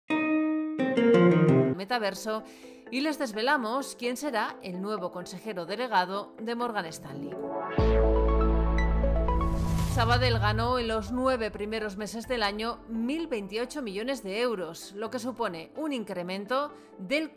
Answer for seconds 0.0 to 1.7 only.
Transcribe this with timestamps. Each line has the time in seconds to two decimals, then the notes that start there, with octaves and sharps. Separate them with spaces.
0.10 D#4
0.80 C4
0.97 A#3
1.14 F3
1.31 D#3
1.48 C3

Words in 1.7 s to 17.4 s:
Metaverso y les desvelamos quién será el nuevo consejero delegado de Morgan Stanley. Sabadell ganó en los nueve primeros meses del año 1.028 millones de euros, lo que supone un incremento del